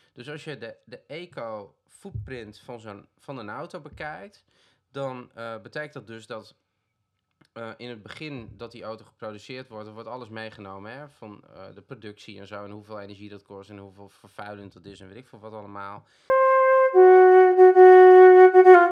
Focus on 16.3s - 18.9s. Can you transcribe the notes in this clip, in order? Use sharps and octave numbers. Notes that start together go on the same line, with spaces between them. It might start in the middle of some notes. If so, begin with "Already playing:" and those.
Already playing: C5
F#4
F#4
F#4
F#4
F#4
F4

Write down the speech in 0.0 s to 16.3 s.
Dus als je de, de eco-footprint van, zo'n, van een auto bekijkt, dan betekent dat dus dat eh, in het begin dat die auto geproduceerd wordt, wordt alles meegenomen hè, van eh, de productie en zo, en hoeveel energie dat kost en hoeveel vervuilend dat is en weet ik veel wat allemaal.